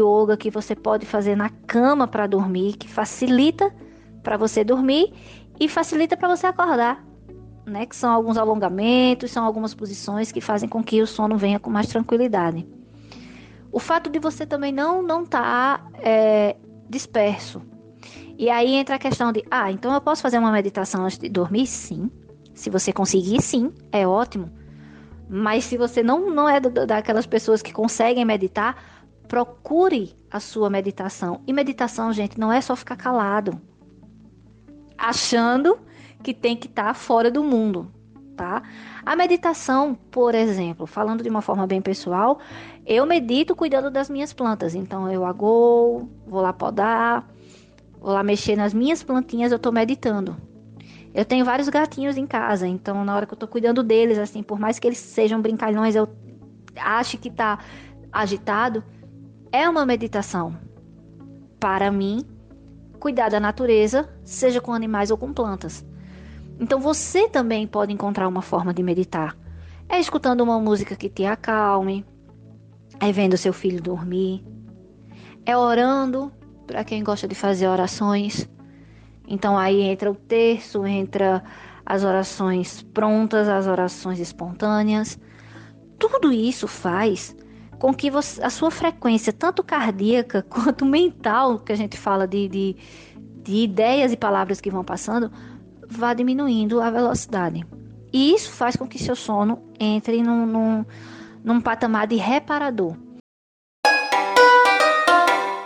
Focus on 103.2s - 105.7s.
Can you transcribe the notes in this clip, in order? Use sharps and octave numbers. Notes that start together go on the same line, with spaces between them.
G#5
G3
B4
G4
D#5
F4
G3